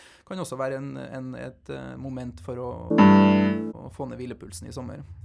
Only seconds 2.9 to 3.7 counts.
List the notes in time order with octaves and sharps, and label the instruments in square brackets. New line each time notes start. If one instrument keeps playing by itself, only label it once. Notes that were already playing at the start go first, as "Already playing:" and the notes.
Already playing: [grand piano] E3 A3 D4
[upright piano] G2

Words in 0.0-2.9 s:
kan også være en, en, et moment for å